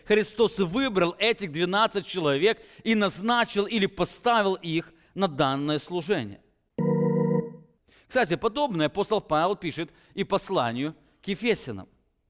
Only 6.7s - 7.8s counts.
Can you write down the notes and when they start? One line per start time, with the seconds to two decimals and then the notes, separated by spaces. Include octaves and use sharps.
6.79 D#3 F#3 A#3 A#4 B4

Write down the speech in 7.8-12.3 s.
Кстати, подобное апостол Павел пишет и посланию к Ефесянам.